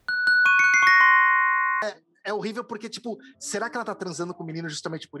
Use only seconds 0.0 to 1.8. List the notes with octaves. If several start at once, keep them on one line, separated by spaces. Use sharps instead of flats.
F#6
F#6
C#6 D#7
C#7
F#6
C7
C#6 A#6
C6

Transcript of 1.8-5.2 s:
é, é horrível porque, tipo, será que ela tá transando com o menino justamente por